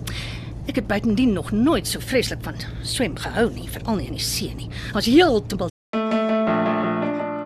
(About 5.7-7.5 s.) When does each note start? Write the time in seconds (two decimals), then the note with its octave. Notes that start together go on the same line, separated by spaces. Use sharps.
5.93 A3
6.11 A3
6.29 A3
6.47 A#1
6.66 A#1
6.83 A#1
7.02 D4
7.20 D4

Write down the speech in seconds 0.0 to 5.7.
ek het buitendien nog nooit so vreeslik van swem gehou nie, veral nie in die see nie. As heeltemal